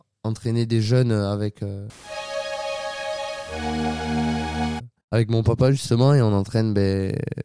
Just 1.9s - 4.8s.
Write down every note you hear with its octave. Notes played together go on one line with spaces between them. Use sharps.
C#5 D#5 G#5
D#2 A#3 F#5 G#5